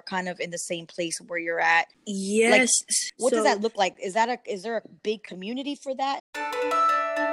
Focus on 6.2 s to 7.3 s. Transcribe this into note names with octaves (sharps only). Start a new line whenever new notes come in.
D4 A4
B4
D4
E5
D4
D4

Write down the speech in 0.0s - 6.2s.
kind of in the same place where you're at? Yes like, what so, does that look like? Is that a is there a big community for that?